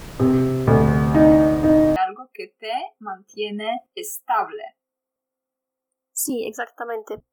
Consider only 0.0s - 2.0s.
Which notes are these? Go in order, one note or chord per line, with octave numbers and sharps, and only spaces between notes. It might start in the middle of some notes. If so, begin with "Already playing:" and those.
C3
D2
D#4
D#4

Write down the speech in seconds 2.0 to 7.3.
algo que te mantiene estable. Sí, exactamente.